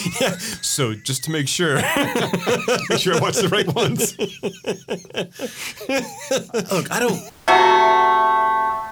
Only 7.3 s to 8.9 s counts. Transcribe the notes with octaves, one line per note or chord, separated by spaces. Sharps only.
C3 A3 F#4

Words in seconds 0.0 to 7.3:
yeah. So just to make sure. Make sure I watch the right ones. Look, I don't.